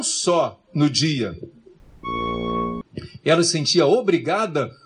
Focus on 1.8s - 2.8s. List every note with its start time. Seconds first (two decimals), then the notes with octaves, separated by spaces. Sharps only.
2.04 A#1 C#6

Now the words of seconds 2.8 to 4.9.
ela se sentia obrigada,